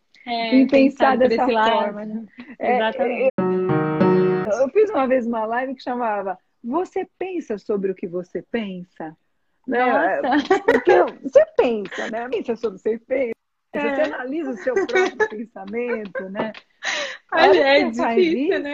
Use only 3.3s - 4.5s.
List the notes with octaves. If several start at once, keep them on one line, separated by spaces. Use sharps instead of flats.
F#3
D#3
F#3